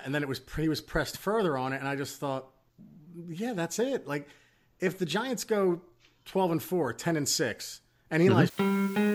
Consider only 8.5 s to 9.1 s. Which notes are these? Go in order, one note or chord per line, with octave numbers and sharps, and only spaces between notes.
G3
G#3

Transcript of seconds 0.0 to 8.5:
and then it was he was pressed further on it, and I just thought, yeah, that's it. Like, if the Giants go twelve and 4, 10 and six, and Eli's